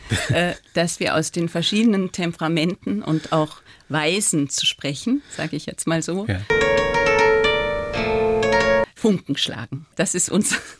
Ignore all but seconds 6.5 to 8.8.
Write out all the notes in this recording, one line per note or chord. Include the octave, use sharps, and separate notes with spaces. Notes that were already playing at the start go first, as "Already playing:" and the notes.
Already playing: E2 D3 A3 A#4
C#5
C#5
A#4
A4
A#4
D5
A#2 F3 A3
C#5
A#4
C#5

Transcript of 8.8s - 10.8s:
Funken schlagen. Das ist, unser,